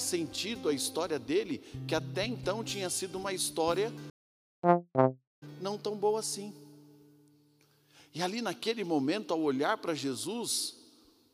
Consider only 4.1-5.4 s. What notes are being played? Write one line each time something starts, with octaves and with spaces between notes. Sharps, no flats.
F3
C3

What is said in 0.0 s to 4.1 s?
sentido à história dele, que até então tinha sido uma história